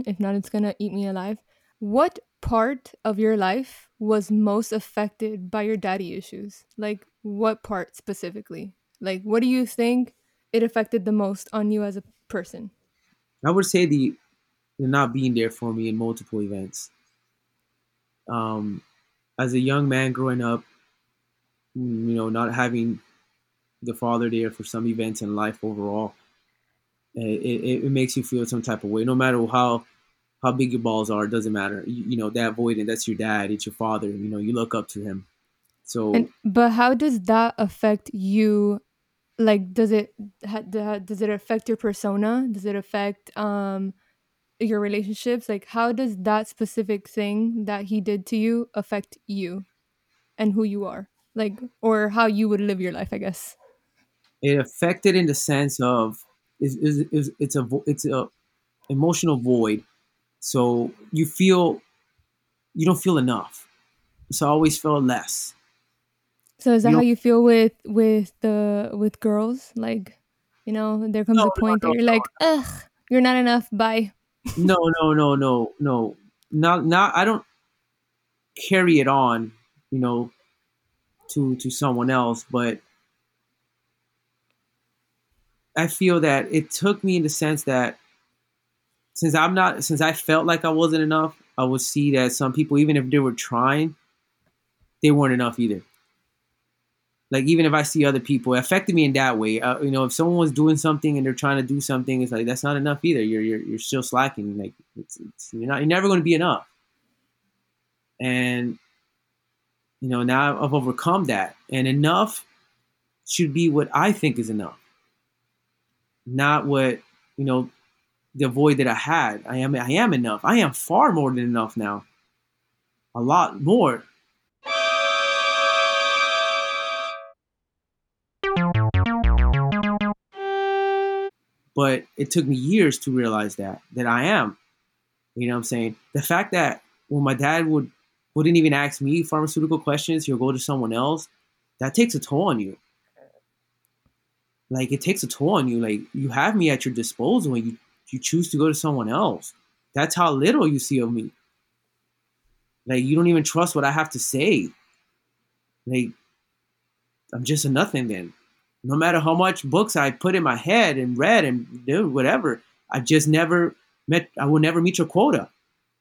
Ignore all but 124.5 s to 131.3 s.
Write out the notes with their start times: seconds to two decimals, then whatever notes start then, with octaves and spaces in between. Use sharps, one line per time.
124.67 C#5 E5 D6 D#6 G6
128.43 G4
128.56 F3
128.74 A2
128.94 F#2
129.06 A#3
129.24 A#1
129.38 B1
129.53 C#3
129.72 G#3
129.83 G#3
130.01 G#3
130.37 G4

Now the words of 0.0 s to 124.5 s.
If not, it's going to eat me alive. What part of your life was most affected by your daddy issues? Like, what part specifically? Like, what do you think it affected the most on you as a person? I would say the, the not being there for me in multiple events. Um, as a young man growing up, you know, not having the father there for some events in life overall, it, it, it, makes you feel some type of way. No matter how how big your balls are, it doesn't matter. You, you, know that void, and that's your dad. It's your father. You know you look up to him. So, and, but how does that affect you? Like, does it does it affect your persona? Does it affect um your relationships? Like, how does that specific thing that he did to you affect you and who you are? Like, or how you would live your life? I guess it affected in the sense of is, is, is it's a it's a emotional void. So you feel you don't feel enough. So I always feel less. So is that you how you feel with with the with girls? Like, you know, there comes no, a point no, no, that you're like, ugh, you're not enough. Bye. No, no, no, no, no. Not not. I don't carry it on. You know, to to someone else, but I feel that it took me in the sense that since I'm not since I felt like I wasn't enough, I would see that some people, even if they were trying, they weren't enough either. Like even if I see other people, it affected me in that way. Uh, you know, if someone was doing something and they're trying to do something, it's like that's not enough either. You're you're, you're still slacking. Like it's, it's, you're not you're never going to be enough. And you know now I've overcome that, and enough should be what I think is enough not what you know the void that I had. I am I am enough. I am far more than enough now. A lot more.